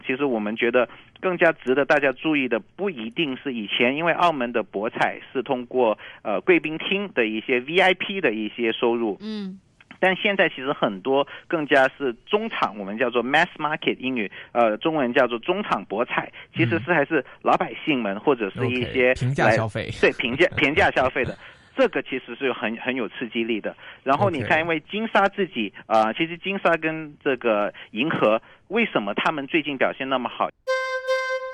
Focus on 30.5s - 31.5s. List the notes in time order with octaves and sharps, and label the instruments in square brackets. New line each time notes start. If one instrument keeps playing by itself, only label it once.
[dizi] C5
C5